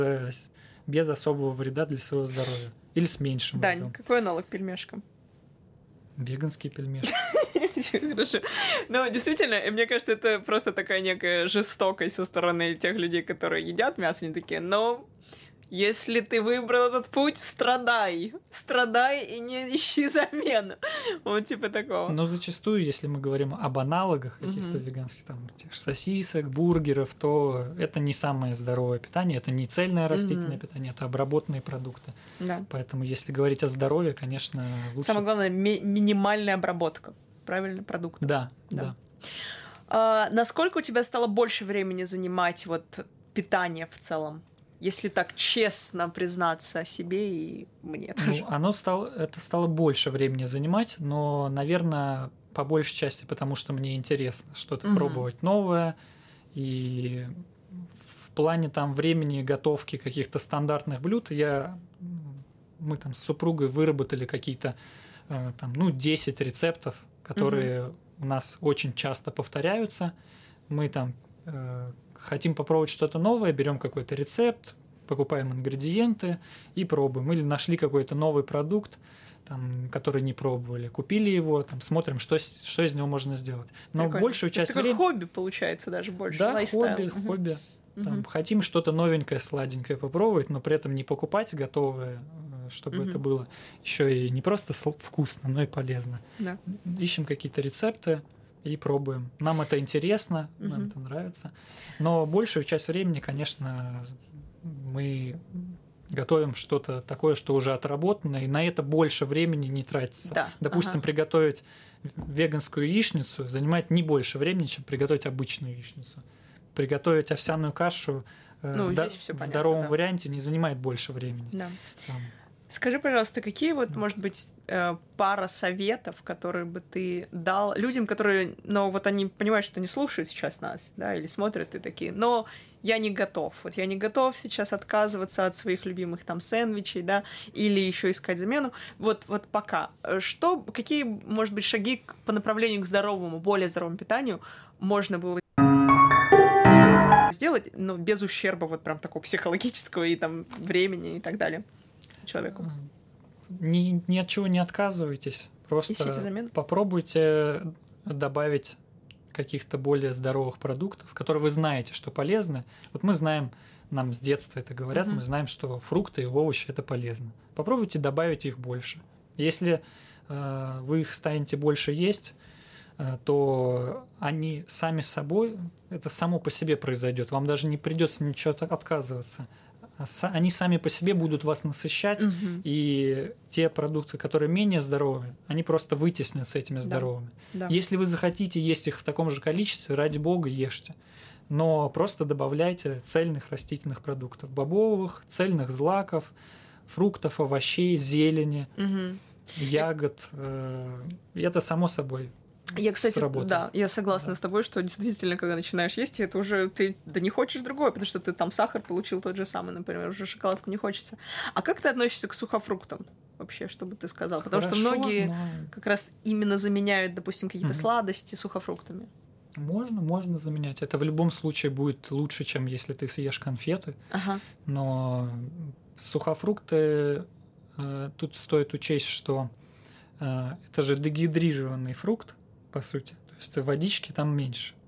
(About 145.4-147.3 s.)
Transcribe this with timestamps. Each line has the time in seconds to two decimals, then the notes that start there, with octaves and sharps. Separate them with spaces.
145.58 C#3
145.89 C#6
146.11 A6
146.32 G4
146.65 C2
146.82 G1
147.12 G#5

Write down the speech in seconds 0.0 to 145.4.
э, без особого вреда для своего здоровья. Или с меньшим Дань, вредом. какой аналог пельмешкам? Веганские пельмешки. Хорошо. Но действительно, и мне кажется, это просто такая некая жестокость со стороны тех людей, которые едят мясо, они такие, но если ты выбрал этот путь, страдай. Страдай и не ищи замену. Вот типа такого. Но зачастую, если мы говорим об аналогах каких-то Мгм. веганских, там, тех же сосисок, бургеров, то это не самое здоровое питание, это не цельное растительное Мгм. питание, это обработанные продукты. Да. Поэтому, если говорить о здоровье, конечно, лучше... Самое главное, ми- минимальная обработка. Правильно, продукт. Да, Да. да. А, насколько у тебя стало больше времени занимать вот питание в целом? Если так честно признаться о себе и мне тоже. Ну, оно стало, это стало больше времени занимать, но, наверное, по большей части, потому что мне интересно что-то Мгм. пробовать новое. И в плане там времени готовки каких-то стандартных блюд я мы там с супругой выработали какие-то э, там, ну, 10 рецептов, которые у нас очень часто повторяются. Мы там хотим попробовать что-то новое, берем какой-то рецепт, покупаем ингредиенты и пробуем. Или нашли какой-то новый продукт, там, который не пробовали, купили его, там, смотрим, что, что из него можно сделать. Но Прикольно. большую часть времени... хобби получается даже больше. Да, лайфстайл. хобби, Мгм. хобби. Там, Мгм. Хотим что-то новенькое, сладенькое попробовать, но при этом не покупать готовое, э, чтобы Мгм. это было еще и не просто вкусно, но и полезно. Да. Ищем какие-то рецепты и пробуем. Нам это интересно, нам Мгм. это нравится. Но большую часть времени, конечно, мы готовим что-то такое, что уже отработано, и на это больше времени не тратится. Да, Допустим, ага. приготовить веганскую яичницу занимает не больше времени, чем приготовить обычную яичницу. Приготовить овсяную кашу э, Ну, в в понятно, здоровом да. варианте не занимает больше времени. Да. Там, Скажи, пожалуйста, какие вот, может быть, э, пара советов, которые бы ты дал людям, которые, ну, вот они понимают, что не слушают сейчас нас, да, или смотрят и такие, но я не готов, вот я не готов сейчас отказываться от своих любимых там сэндвичей, да, или еще искать замену. Вот, вот пока. Что, какие, может быть, шаги по направлению к здоровому, более здоровому питанию можно было